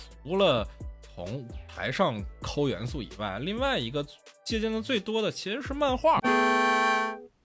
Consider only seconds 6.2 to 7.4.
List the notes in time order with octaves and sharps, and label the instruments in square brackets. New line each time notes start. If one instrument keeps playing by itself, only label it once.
[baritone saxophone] A3 [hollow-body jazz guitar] B3 G#4 [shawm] G5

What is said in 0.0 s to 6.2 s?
除了从舞台上抠元素以外，另外一个借鉴的最多的其实是漫画。